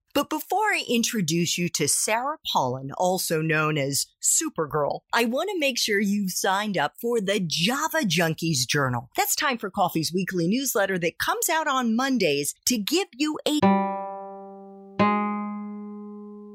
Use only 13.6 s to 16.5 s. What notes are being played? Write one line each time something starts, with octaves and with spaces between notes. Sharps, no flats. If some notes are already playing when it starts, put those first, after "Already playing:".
G3
G#3